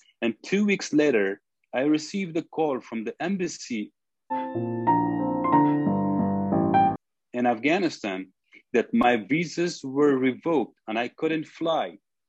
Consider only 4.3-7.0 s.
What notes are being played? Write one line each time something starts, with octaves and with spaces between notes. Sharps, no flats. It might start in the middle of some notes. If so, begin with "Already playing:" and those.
Already playing: C4 A5
A#2
A#1 A#5
C4
C6
D3 A#5
G2
G2
A1
G5